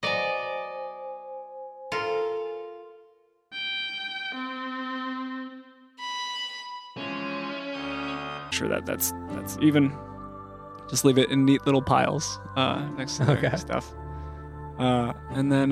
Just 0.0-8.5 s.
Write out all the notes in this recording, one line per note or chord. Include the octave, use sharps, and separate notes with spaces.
F#3 B3 C5 D5 D#5 G#5
F4 A4 A#4
G5
C4
B5
E3 F3 G#3 C#4
D2 D#6 G6